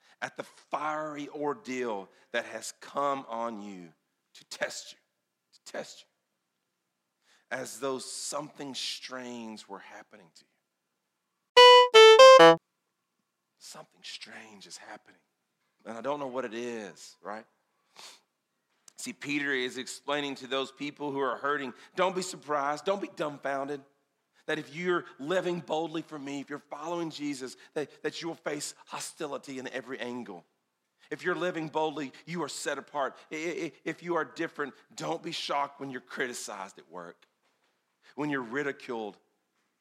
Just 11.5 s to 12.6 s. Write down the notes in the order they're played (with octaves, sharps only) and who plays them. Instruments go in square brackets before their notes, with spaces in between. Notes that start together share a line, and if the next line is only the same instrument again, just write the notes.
[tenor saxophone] B4
A4
C5
E3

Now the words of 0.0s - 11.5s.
at the fiery ordeal that has come on you to test you, to test you. As though something strange were happening to you.